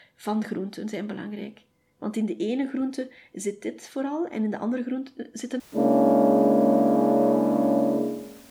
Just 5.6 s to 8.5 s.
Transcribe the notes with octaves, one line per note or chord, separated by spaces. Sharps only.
C#3 G#3 A#3 C#4 D4 E4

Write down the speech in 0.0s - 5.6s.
van groenten zijn belangrijk. Want in de ene groente zit dit vooral en in de andere groente zit een